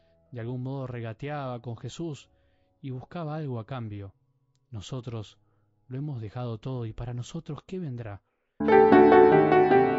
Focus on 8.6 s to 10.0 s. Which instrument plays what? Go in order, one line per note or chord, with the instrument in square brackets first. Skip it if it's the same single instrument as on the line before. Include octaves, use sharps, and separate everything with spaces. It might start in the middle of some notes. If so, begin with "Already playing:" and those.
Already playing: [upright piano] D2
A4
G4
D2 F#4 A4
F#4 A4
D#3 G4
F#4
C3 G4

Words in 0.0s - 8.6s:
de algún modo regateaba con Jesús y buscaba algo a cambio. Nosotros lo hemos dejado todo y para nosotros ¿qué vendrá?